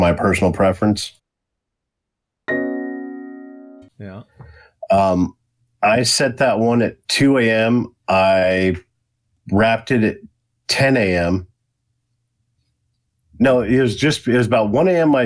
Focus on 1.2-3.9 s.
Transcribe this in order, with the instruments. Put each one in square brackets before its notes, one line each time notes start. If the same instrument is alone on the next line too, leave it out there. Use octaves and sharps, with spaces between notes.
[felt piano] B3 C#4 F#4 D#5 A#6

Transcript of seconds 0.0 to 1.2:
my personal preference.